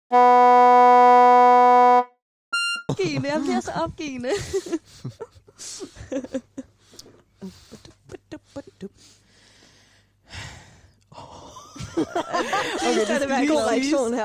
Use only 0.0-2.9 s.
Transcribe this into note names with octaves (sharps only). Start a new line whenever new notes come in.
B3
F6